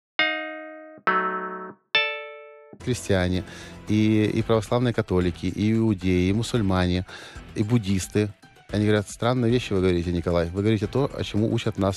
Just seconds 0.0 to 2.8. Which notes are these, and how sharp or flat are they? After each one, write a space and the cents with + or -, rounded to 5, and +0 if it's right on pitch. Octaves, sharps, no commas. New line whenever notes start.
D#4 +5 F5 +35
F#3 +15 A3 +0 D#4 -5
A4 +0 D5 +0 A5 +0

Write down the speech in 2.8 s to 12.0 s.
крестьяне, и, и православные католики, и иудеи, и мусульмане, и буддисты. Они говорят, странные вещи вы говорите, Николай. Вы говорите то, о чему учат нас